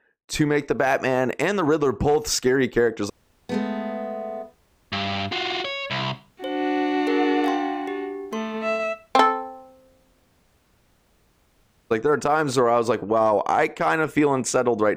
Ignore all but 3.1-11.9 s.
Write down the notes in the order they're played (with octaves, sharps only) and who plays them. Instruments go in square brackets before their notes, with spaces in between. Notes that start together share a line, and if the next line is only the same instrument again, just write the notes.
[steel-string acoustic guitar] G#3 A3 B3
[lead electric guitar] G2
F4 F#4
C#5
C2
[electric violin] D4 F#4 [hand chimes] C5
[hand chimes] G#4 A#4 F#5
F5 G5 C6
G4
[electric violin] A3 [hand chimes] A4 C6
[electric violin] E5
[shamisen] C4 A4